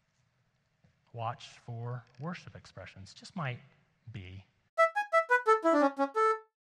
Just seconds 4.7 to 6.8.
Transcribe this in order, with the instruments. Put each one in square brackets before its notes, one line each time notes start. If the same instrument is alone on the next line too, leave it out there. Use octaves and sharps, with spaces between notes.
[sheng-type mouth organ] E5
G#5
E5
B4
A4
E4
D4
C#4
C#4
A4